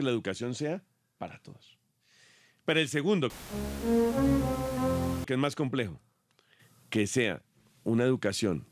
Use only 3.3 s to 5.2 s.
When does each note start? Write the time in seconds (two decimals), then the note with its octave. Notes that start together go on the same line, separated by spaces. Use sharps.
3.51 C#2 C#3 G#3
3.81 A#3
4.12 C#2 C3 C#4
4.44 C4
4.75 F2 C3 C4